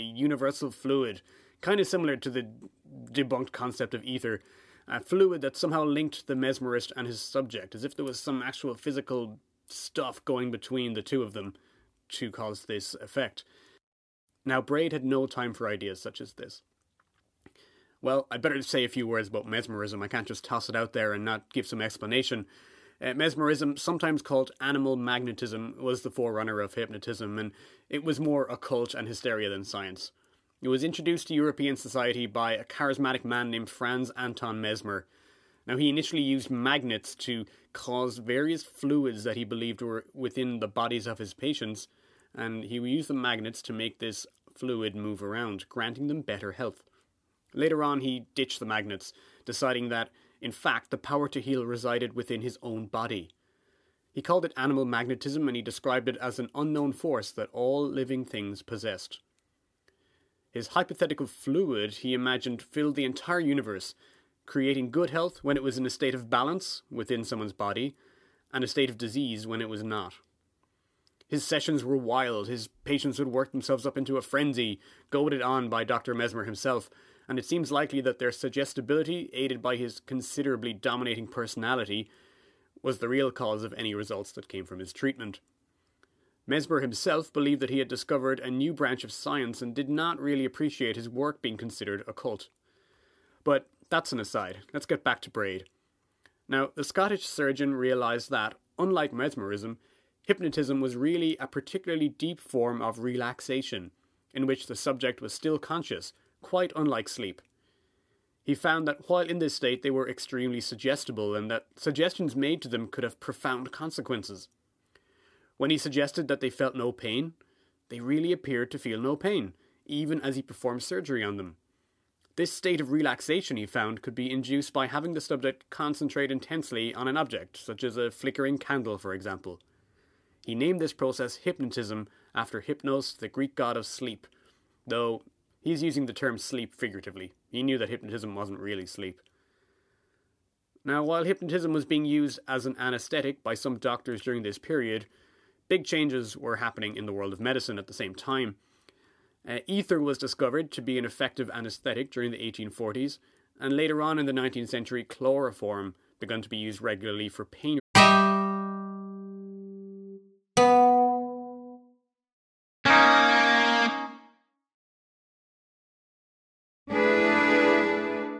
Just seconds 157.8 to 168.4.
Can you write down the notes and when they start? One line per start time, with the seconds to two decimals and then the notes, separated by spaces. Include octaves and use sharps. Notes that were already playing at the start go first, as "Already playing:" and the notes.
157.95 G3 G4 D#5 E5
160.57 B3
162.86 A#3 C#4 D#4
166.91 A3 D4 E4 G#4 A4 B4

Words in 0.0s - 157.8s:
universal fluid, kind of similar to the debunked concept of ether, a fluid that somehow linked the mesmerist and his subject, as if there was some actual physical stuff going between the two of them to cause this effect. Now, Braid had no time for ideas such as this. Well, I'd better say a few words about mesmerism. I can't just toss it out there and not give some explanation. Uh, mesmerism, sometimes called animal magnetism, was the forerunner of hypnotism, and it was more occult and hysteria than science. It was introduced to European society by a charismatic man named Franz Anton Mesmer. Now, he initially used magnets to cause various fluids that he believed were within the bodies of his patients, and he used the magnets to make this fluid move around, granting them better health. Later on, he ditched the magnets, deciding that in fact, the power to heal resided within his own body. He called it animal magnetism and he described it as an unknown force that all living things possessed. His hypothetical fluid, he imagined, filled the entire universe, creating good health when it was in a state of balance within someone's body, and a state of disease when it was not. His sessions were wild, his patients would work themselves up into a frenzy, goaded on by Dr. Mesmer himself, and it seems likely that their suggestibility, aided by his considerably dominating personality, was the real cause of any results that came from his treatment. Mesmer himself believed that he had discovered a new branch of science and did not really appreciate his work being considered occult. But that's an aside. Let's get back to Braid. Now, the Scottish surgeon realized that, unlike mesmerism, hypnotism was really a particularly deep form of relaxation, in which the subject was still conscious quite unlike sleep. He found that while in this state they were extremely suggestible and that suggestions made to them could have profound consequences. When he suggested that they felt no pain, they really appeared to feel no pain, even as he performed surgery on them. This state of relaxation, he found, could be induced by having the subject concentrate intensely on an object, such as a flickering candle, for example. He named this process hypnotism after Hypnos, the Greek god of sleep, though He's using the term sleep figuratively. He knew that hypnotism wasn't really sleep. Now, while hypnotism was being used as an anesthetic by some doctors during this period, big changes were happening in the world of medicine at the same time. Uh, ether was discovered to be an effective anesthetic during the 1840s, and later on in the 19th century, chloroform began to be used regularly for pain